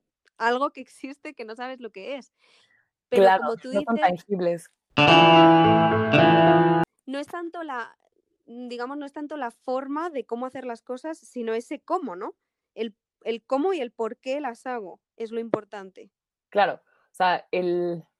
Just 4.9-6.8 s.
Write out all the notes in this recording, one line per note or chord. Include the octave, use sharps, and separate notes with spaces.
D3
E3 F3
E4
A2
A2
D3
E3 F3
F3